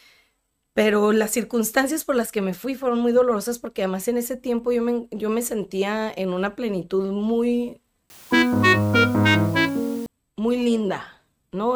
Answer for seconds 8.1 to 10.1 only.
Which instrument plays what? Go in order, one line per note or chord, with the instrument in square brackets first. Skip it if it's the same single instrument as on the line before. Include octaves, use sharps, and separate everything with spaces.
[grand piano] B3 [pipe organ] E4
[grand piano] G#2
[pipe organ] F#4
[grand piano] G#2
[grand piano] B3 [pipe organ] A#4
[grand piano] G#2
[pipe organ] D#4
[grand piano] E3
[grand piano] C#4 [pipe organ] E4
[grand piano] A#3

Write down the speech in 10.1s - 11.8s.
muy linda, ¿no?